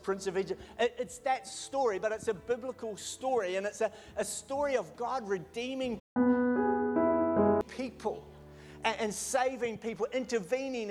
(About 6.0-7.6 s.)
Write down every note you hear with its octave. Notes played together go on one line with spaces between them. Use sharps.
B3
G#4
E4
G#3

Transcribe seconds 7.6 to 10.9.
people and, and saving people, intervening